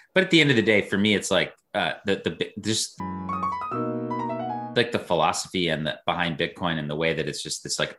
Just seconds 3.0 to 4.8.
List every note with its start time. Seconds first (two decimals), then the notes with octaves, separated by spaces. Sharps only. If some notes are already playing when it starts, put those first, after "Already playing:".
Already playing: F#2 E3 G#3 C#4 B5
3.29 C#6
3.33 D#6
3.43 C#6
3.52 B5
3.61 D#6
3.71 B2 A#3 D#4 E6
4.10 B5
4.19 A#5
4.29 E5
4.39 F#5
4.49 G#5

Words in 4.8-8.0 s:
like the philosophy and the behind Bitcoin and the way that it's just this like